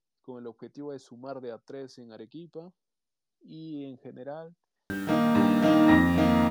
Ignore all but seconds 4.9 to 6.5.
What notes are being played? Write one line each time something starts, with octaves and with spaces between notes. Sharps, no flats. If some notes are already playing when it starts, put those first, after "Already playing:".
Already playing: G2 G6
D#3 A#3 D#4
G2
D#3 A#3 D#4
F2 A#6
D#3 A#3 D#4